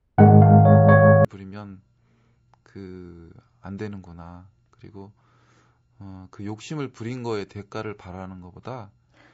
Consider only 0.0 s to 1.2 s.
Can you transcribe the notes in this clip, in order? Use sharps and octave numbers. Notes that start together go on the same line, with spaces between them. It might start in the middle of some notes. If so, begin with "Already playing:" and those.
G#2 D#3 G#3 F#5
F5
C#5
C#5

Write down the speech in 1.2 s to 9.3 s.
부리면 그안 되는구나. 그리고 어, 그 욕심을 부린 거에 대가를 바라는 것보다